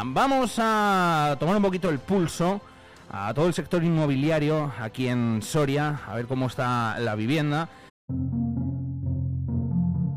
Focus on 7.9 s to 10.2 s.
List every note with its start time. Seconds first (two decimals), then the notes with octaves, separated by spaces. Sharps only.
8.09 F2 C3 C4
8.32 A#3
8.56 F2 C3 C#4
9.03 F2 C3
9.48 F2 C3 A#3
9.71 F3
9.94 C#3 F3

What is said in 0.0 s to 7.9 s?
Vamos a tomar un poquito el pulso a todo el sector inmobiliario aquí en Soria, a ver cómo está la vivienda.